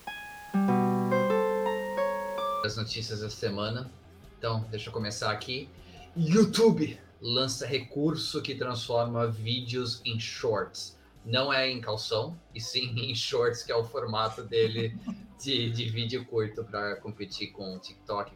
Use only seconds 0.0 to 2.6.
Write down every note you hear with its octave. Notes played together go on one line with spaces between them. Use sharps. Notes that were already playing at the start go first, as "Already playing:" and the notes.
G#5
G3
B2
C5
A4
A#5
C#5
D6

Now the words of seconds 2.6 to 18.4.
as notícias da semana. Então, deixa eu começar aqui. YouTube lança recurso que transforma vídeos em shorts. Não é em calção, e sim em shorts, que é o formato dele de, de vídeo curto para competir com o TikTok,